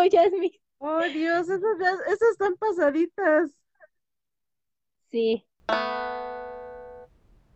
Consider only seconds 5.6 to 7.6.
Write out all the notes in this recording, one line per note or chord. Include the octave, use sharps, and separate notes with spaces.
A3 B3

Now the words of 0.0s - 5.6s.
Jasmine. Oh, Dios, esas, esas están pasaditas. Sí,